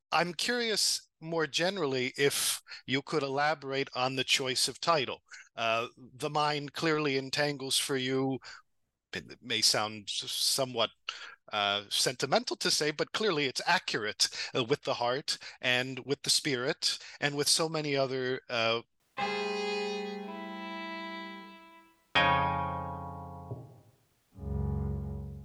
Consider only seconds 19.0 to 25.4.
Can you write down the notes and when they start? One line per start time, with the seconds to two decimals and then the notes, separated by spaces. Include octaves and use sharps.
19.18 G3 A3 G#4 C5
20.26 E4
22.15 F2 C#3 D#4 C#5 G5 G#5
24.36 C#2 F#2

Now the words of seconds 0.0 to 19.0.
I'm curious more generally if you could elaborate on the choice of title. Uh, the mind clearly entangles for you. It may sound somewhat uh, sentimental to say, but clearly it's accurate uh, with the heart and with the spirit and with so many other uh,